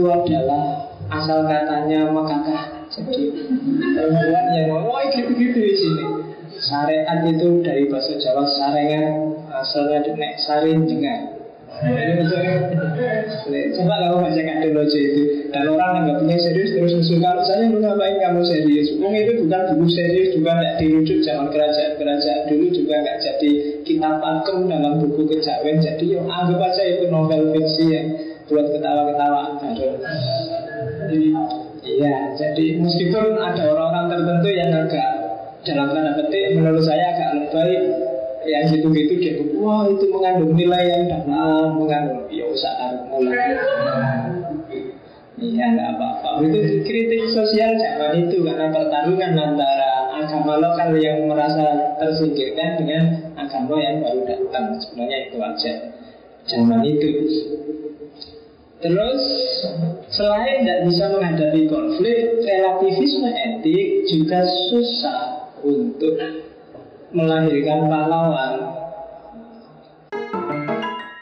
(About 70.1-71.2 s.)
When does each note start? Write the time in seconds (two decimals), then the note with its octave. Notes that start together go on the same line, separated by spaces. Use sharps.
70.12 A#3 G#4
70.33 G2 F4 A4 E6
70.49 D3 C7
70.68 A3 A#3 E4 G#4 D#5 G#5
70.82 B5 G#6 F7
70.99 A#6